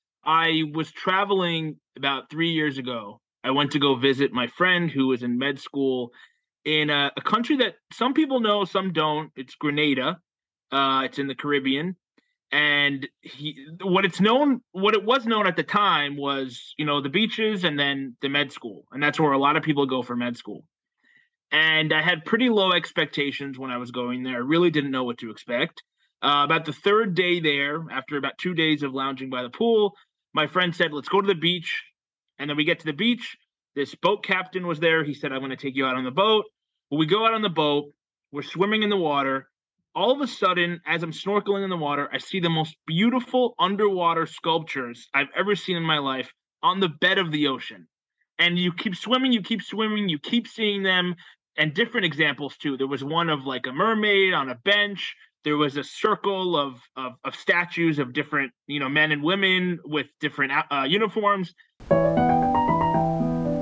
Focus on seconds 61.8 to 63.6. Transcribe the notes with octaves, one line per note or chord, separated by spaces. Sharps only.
E3 C#5
D5
B3 F#5
G5
D4 G5
A#5
E3 B5
A#5
E3 G5
B3
D4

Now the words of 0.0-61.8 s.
I was traveling about three years ago. I went to go visit my friend who was in med school in a, a country that some people know, some don't. It's Grenada. Uh, it's in the Caribbean, and he what it's known, what it was known at the time was you know the beaches and then the med school, and that's where a lot of people go for med school. And I had pretty low expectations when I was going there. I really didn't know what to expect. Uh, about the third day there, after about two days of lounging by the pool, my friend said, let's go to the beach. And then we get to the beach. This boat captain was there. He said, I'm going to take you out on the boat. When we go out on the boat, we're swimming in the water. All of a sudden, as I'm snorkeling in the water, I see the most beautiful underwater sculptures I've ever seen in my life on the bed of the ocean. And you keep swimming, you keep swimming, you keep seeing them, and different examples too. There was one of like a mermaid on a bench there was a circle of, of, of statues of different you know men and women with different uh, uniforms